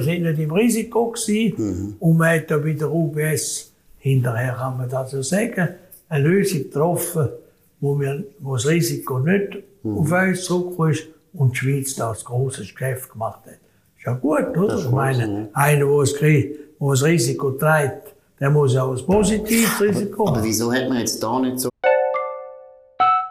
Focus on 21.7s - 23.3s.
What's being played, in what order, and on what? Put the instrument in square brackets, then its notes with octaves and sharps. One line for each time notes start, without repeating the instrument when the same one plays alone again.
[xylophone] C5 D5 [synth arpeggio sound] F#5 A5
[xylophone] D6 C7
[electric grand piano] F#5 [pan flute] E6